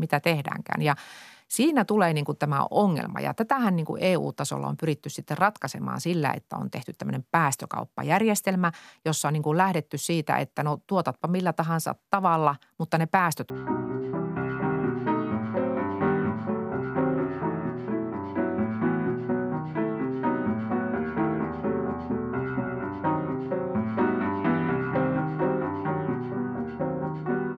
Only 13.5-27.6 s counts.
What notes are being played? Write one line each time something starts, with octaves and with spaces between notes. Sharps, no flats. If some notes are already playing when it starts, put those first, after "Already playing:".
Already playing: C2
B2 G3 D#4
C3
E3 G3
C2
C3 D#3 G3
B2
A3 D#4
A2
F#3 C4
G2
D#3 G3 B3
A2
F#3 A3
C2
C3 D#3 F#3 C4
F#2
E3 A3 D#4 F#4
B2
A3 E4
G2
F#3 B3 E4
A2
E3 B3 F#4
B2
F#3 B3
D#3
A3 E4
C3
F#3 B3 D#4
A2
F#3 B3 F#4
D#2
D#3 A3 E4
E2
C3 F#3 A3
E2
B2 A3
C2
B2 F#3
G2
D#3 F#3 C4 D#4
C3
F#3 C4
A2
G3 B3 D#4 F#4
G2
E3 B3
C2
C3 D#3 G3 C4
D#3
G3 C4 D#4 F#4
G2
D#3 F#3
B2
G3 B3
D#2
D#3 F#3 C4
D#3
G3 B3 F#4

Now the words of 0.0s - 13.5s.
mitä tehdäänkään. Ja Siinä tulee niin kuin tämä ongelma ja tätähän niin kuin EU-tasolla on pyritty sitten ratkaisemaan sillä, että on tehty tämmöinen päästökauppajärjestelmä, jossa on niin kuin lähdetty siitä, että no tuotatpa millä tahansa tavalla, mutta ne päästöt